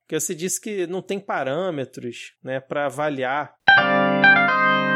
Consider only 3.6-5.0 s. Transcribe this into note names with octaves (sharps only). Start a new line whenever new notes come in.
G5
D3 G3 C4 D5 F5
G5
F5
C5 D#5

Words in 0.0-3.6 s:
Porque você disse que não tem parâmetros, né, para avaliar.